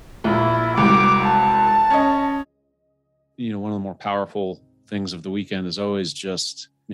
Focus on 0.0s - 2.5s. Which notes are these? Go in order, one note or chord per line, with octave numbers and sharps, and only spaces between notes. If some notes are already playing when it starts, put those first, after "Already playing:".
A#1 E4
E1 C2 D6
A5
C#4 D#5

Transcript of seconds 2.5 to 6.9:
You know, one of the more powerful things of the weekend is always just you